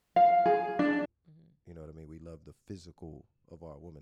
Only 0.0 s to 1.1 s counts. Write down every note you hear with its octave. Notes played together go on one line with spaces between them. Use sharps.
F5
G#4
D4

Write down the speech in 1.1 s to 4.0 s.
hmm You know what I mean? We love the physical of our woman.